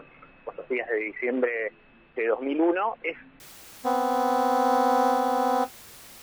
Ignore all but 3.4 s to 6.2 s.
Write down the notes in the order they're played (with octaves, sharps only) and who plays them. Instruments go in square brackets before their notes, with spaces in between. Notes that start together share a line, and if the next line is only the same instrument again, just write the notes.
[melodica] B3 C4